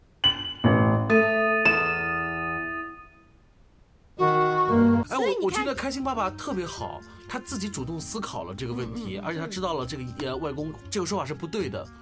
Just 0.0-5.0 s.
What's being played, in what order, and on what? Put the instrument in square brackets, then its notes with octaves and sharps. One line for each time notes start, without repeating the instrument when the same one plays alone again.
[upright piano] F#7
A1
[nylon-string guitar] A3 [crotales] D#6 A6 D#7
[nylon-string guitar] E2 [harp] E7
[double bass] D#3 [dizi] F#4
[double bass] G2 A#3